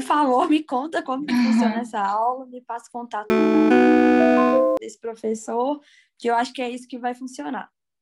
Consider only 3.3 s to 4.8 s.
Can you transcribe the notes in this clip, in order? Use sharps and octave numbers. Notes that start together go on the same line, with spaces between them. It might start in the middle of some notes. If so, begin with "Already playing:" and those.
Already playing: A3 F#4
D#4
D#4
B3 F#4
D#4
D#4
E5
C6
C5